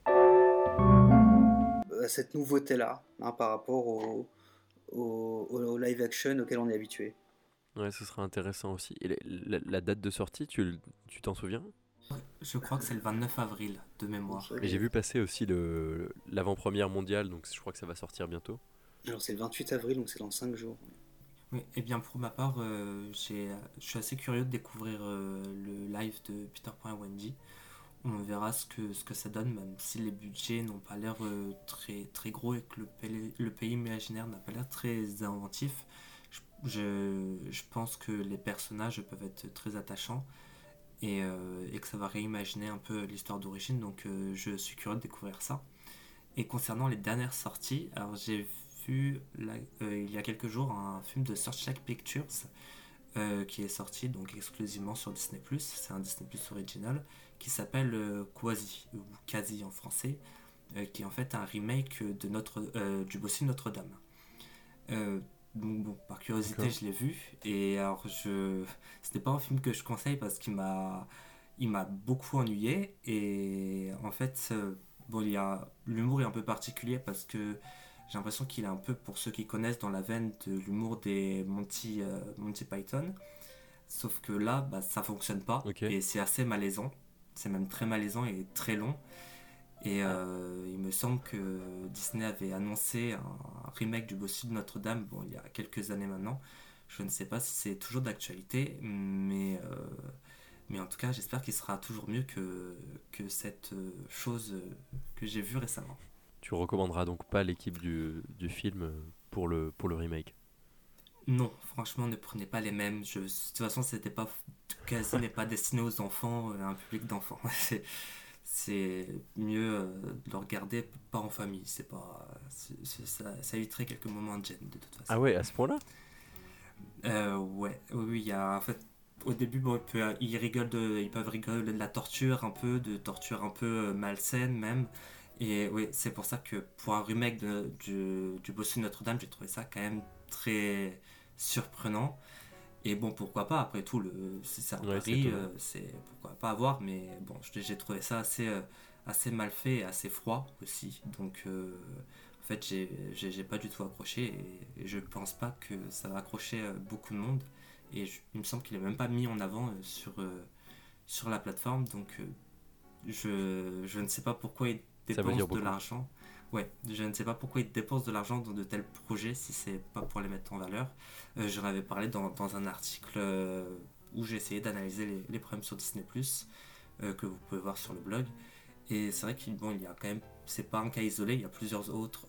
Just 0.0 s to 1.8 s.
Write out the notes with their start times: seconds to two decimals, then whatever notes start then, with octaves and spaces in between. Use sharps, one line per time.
0.06 F#4 C5 D5 E5 A5
0.78 C#2 B2 G3 C#6
1.08 A3 C4 F5